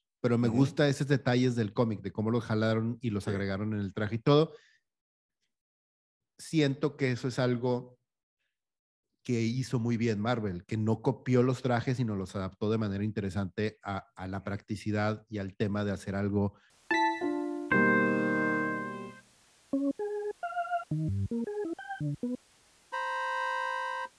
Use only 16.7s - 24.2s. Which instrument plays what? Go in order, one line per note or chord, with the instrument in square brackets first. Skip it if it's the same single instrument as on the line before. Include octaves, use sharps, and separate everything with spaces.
[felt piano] E4 [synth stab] A5 B6
[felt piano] D4 F4
[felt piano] B2 G3 A#3 [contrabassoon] D#3 [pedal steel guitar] C5
[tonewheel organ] C#4
G#4
F5
D#3
G2
A#3
G#4
E4
G5
D3
B3
[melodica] C5 A#5 B5